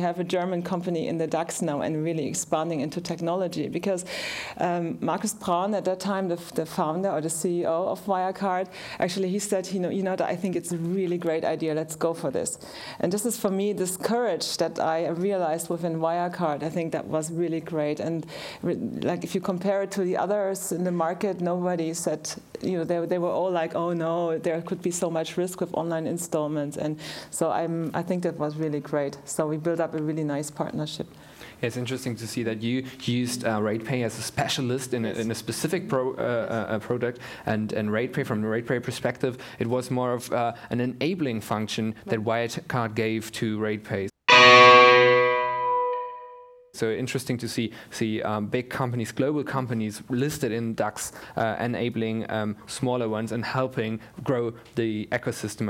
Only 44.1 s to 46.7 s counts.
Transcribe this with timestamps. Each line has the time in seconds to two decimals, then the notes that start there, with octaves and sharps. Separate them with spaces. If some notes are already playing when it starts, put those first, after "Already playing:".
44.30 B4 D#5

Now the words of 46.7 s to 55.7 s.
So interesting to see see um, big companies, global companies listed in DAX, uh, enabling um, smaller ones and helping grow the ecosystem.